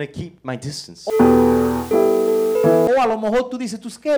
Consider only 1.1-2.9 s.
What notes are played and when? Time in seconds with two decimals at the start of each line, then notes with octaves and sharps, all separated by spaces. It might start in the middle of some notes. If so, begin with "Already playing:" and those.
Already playing: A4
1.19 E2 B2 B3 G4 B4
1.91 G3 B3 E4 G4 A4 E5
2.28 A4
2.55 B4
2.63 E3 B3 E4 A4